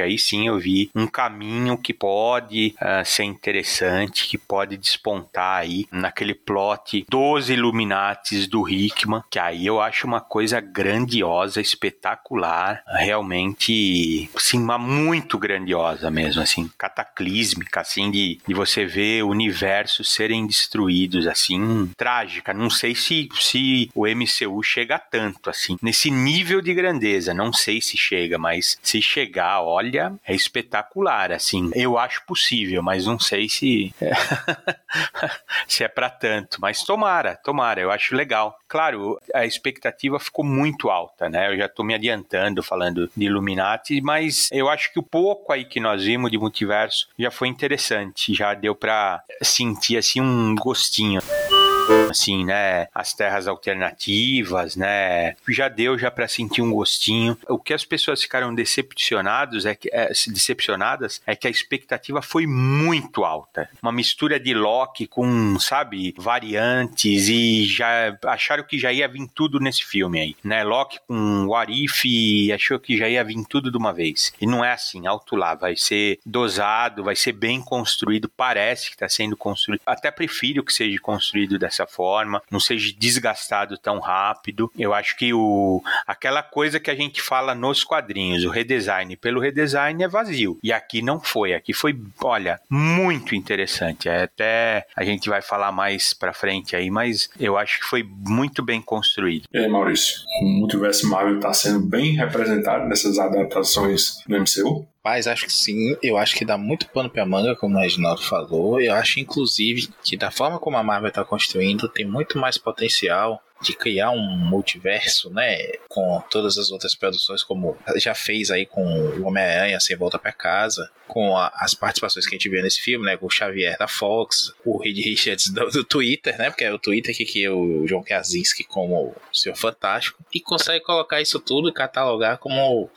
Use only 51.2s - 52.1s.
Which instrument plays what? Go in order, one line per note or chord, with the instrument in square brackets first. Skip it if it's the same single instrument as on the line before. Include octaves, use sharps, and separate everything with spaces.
[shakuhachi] D5
[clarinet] G4 [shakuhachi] D6 [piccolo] F#7
[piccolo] D#6
[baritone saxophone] A2 [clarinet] A4 [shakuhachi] C5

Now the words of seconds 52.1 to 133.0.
assim, né? As terras alternativas alternativas, né? Já deu já para sentir um gostinho. O que as pessoas ficaram decepcionados é que é, decepcionadas é que a expectativa foi muito alta. Uma mistura de Loki com, sabe, variantes e já acharam que já ia vir tudo nesse filme aí, né? Loki com o Arif e achou que já ia vir tudo de uma vez. E não é assim, alto lá, vai ser dosado, vai ser bem construído, parece que está sendo construído. Até prefiro que seja construído dessa forma, não seja desgastado tão rápido. Eu acho que o aquela coisa que a gente fala nos quadrinhos, o redesign pelo redesign é vazio. E aqui não foi, aqui foi, olha, muito interessante. É, até a gente vai falar mais para frente aí, mas eu acho que foi muito bem construído. E aí, Maurício, o multiverso Marvel está sendo bem representado nessas adaptações no MCU? Mas acho que sim, eu acho que dá muito pano pra manga, como o Reginaldo falou. Eu acho, inclusive, que da forma como a Marvel está construindo, tem muito mais potencial de criar um multiverso, né, com todas as outras produções, como já fez aí com o Homem-Aranha Sem Volta para Casa, com a, as participações que a gente viu nesse filme, né, com o Xavier da Fox, o Reed Richards do, do Twitter, né, porque é o Twitter que cria o John Krasinski como o Senhor Fantástico, e consegue colocar isso tudo e catalogar como